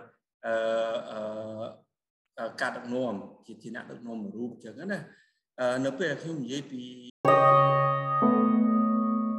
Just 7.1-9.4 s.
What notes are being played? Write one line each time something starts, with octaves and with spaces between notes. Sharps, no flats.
C#3 C#5 D#5 G5
A3 B3